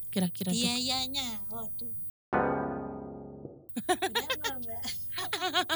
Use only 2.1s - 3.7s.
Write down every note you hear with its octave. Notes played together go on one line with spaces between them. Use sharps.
C#2 F#2 F3 G3 B3 B4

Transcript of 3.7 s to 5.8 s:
Mbak?